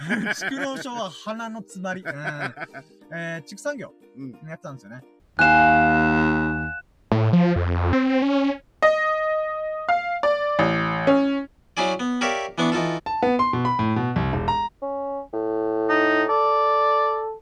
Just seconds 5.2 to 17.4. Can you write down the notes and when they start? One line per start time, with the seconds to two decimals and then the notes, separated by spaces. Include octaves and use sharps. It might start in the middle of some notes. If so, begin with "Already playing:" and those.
5.39 D#2 F5 F#5 G#5 F#6 E7
7.12 A2
7.33 F3
7.56 F2
7.93 C4
8.22 C#4
8.82 D#5
9.89 F5
10.23 D5
10.59 A1
11.07 C#4
11.77 F#3 C#4 E4 G#4 D5
12.00 B3
12.21 G4 A#4 C#5 D5 E5 F5
12.58 E3 B3 D4 E4 C#6
12.72 E3 D#4 F4 A4
13.06 A5
13.23 B3
13.39 C6
13.53 B2
13.65 B5
13.79 A2
13.96 B2
14.16 C2
14.33 E1
14.48 A#5
14.82 C#4
15.33 A2
15.89 D#4
16.29 A4 D5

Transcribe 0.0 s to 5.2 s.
畜農症は鼻の詰まり。うん。えー、畜産業うん。やってたんですよね。